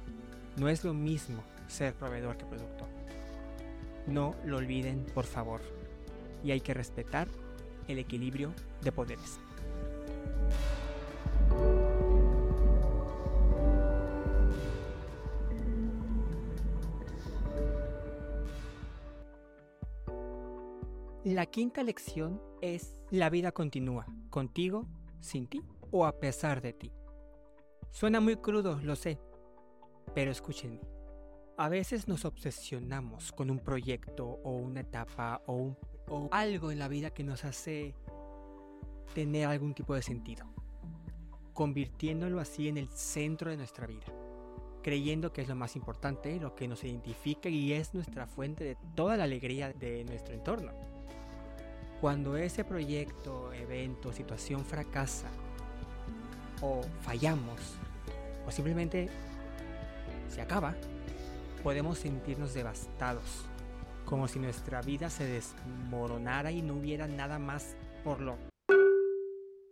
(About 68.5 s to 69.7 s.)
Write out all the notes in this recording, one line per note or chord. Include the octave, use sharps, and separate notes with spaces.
G4 F#6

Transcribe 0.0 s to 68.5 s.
No es lo mismo ser proveedor que productor. No lo olviden, por favor. Y hay que respetar el equilibrio de poderes. La quinta lección es la vida continúa, contigo, sin ti o a pesar de ti. Suena muy crudo, lo sé, pero escúchenme. A veces nos obsesionamos con un proyecto o una etapa o, o algo en la vida que nos hace tener algún tipo de sentido, convirtiéndolo así en el centro de nuestra vida, creyendo que es lo más importante, lo que nos identifica y es nuestra fuente de toda la alegría de nuestro entorno. Cuando ese proyecto, evento, situación fracasa o fallamos o simplemente se acaba, podemos sentirnos devastados, como si nuestra vida se desmoronara y no hubiera nada más por lo